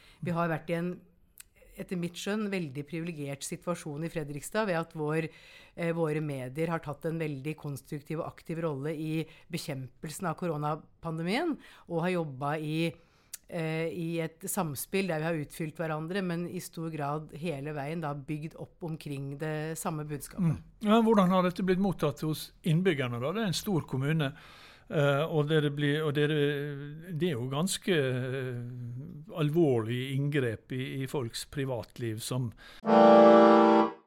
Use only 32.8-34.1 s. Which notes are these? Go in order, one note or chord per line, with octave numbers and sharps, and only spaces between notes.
E3 G3 A3 A#3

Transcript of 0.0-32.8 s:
Vi har vært i en etter mitt skjønn veldig privilegert situasjon i Fredrikstad ved at vår, eh, våre medier har tatt en veldig konstruktiv og aktiv rolle i bekjempelsen av koronapandemien, og har jobba i, eh, i et samspill der vi har utfylt hverandre, men i stor grad hele veien da bygd opp omkring det samme budskapet. Mm. Ja, hvordan har dette blitt mottatt hos innbyggerne? da? Det er en stor kommune. Uh, og, det, blir, og det, det, er jo ganske uh, alvorlige inngrep i, i, folks privatliv som,